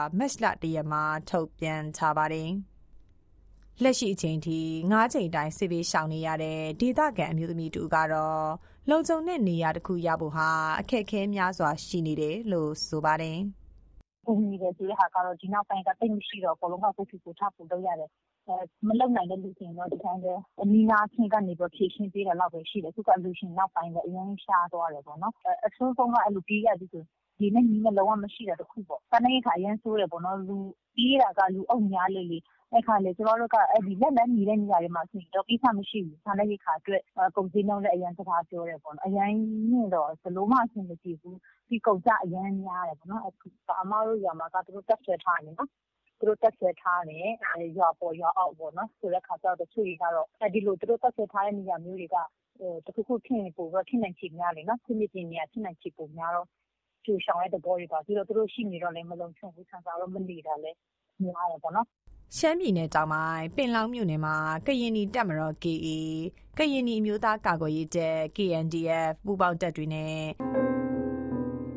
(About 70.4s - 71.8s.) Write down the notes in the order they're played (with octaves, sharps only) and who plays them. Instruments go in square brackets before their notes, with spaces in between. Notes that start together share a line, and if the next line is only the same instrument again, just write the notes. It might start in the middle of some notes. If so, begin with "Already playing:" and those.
Already playing: [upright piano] E2 B2 B3 C4 D4 C5
B2 B3 C4 D4 C5
E2
B2 B3 D4